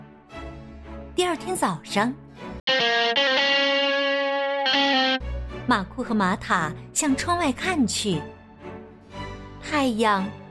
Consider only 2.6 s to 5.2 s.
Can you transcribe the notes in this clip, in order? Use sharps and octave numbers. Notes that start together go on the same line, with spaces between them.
C4
A#3
C#4
C4
C#4
C4
C#4
C4